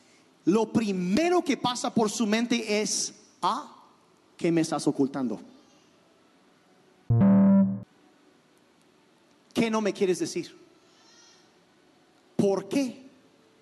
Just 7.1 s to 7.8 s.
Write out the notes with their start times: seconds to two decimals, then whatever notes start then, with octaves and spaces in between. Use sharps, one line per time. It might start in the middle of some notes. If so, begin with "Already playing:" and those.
Already playing: A#2
7.21 G3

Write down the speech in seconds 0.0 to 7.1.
Lo primero que pasa por su mente es, ah, ¿qué me estás ocultando?